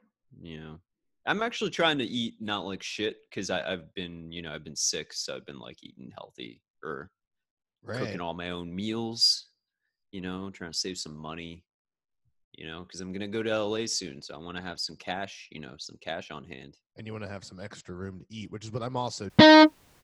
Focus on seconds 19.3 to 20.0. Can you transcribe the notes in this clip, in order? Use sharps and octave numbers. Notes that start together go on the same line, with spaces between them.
D#4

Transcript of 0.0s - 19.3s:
you know, I'm actually trying to eat not like shit because I've been you know I've been sick, so I've been like eating healthy or right cooking all my own meals. You know, trying to save some money. You know, because I'm gonna go to LA soon, so I want to have some cash. You know, some cash on hand. and you want to have some extra room to eat, which is what I'm also